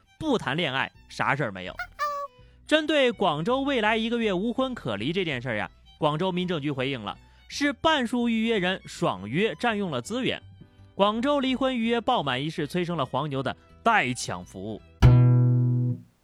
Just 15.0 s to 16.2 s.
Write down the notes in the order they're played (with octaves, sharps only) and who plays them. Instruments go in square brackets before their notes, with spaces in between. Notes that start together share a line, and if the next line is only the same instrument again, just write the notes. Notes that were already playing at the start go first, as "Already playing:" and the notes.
[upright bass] B2 E3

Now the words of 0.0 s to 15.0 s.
不谈恋爱啥事儿没有。针对广州未来一个月无婚可离这件事儿呀，广州民政局回应了，是半数预约人爽约占用了资源。广州离婚预约爆满一事催生了黄牛的代抢服务。